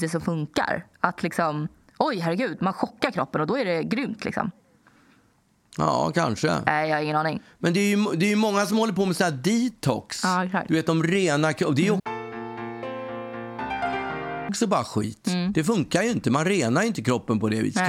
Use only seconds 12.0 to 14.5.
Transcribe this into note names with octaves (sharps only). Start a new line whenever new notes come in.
A#2 A4 A5
A#2
A#2
C4
A#2
A#2
C2 A5
G5
C3 F5
G4 G5
D#3